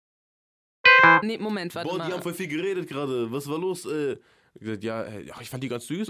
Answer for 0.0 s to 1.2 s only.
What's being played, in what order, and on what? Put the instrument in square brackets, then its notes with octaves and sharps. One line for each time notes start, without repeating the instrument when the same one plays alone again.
[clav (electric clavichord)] B4 [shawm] C5
[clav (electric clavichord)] E3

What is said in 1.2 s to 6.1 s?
nee, Moment, warte Boah, die mal. haben voll viel geredet gerade. Was war los? Äh? Ich gesagt, ja, äh, ja, ich fand die ganz süß.